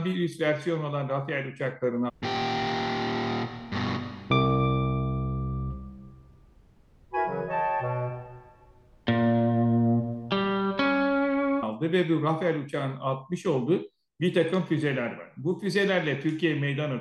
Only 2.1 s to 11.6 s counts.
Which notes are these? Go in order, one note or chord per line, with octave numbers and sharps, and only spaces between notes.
A#2 G4
G2 B2
C2 D6
E4 F#4 A#4 B4 G#5 B5
F#2 C#3 E3 F#3
C#5 D#5 G5 A5
B2
A#2
G3
C#4